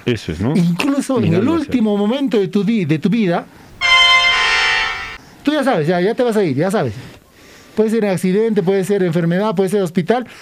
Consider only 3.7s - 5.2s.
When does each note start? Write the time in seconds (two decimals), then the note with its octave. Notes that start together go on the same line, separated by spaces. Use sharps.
3.82 D4 C5 F5 C6
4.32 B3 C4 F#4 G4 A4 A#4